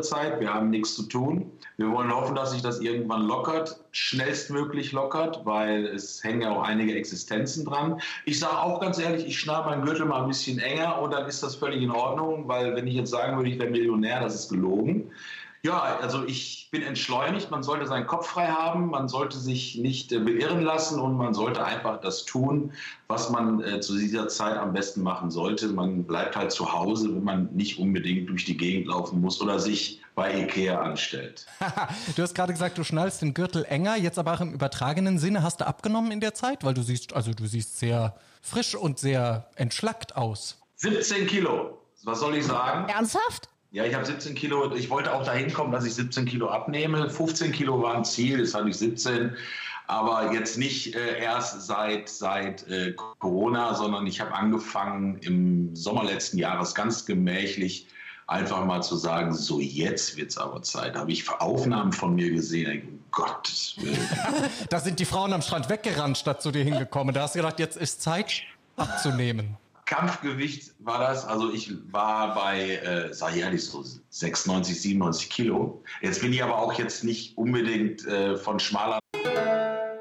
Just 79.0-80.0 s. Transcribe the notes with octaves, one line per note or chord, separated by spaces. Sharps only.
G#4
B3
A3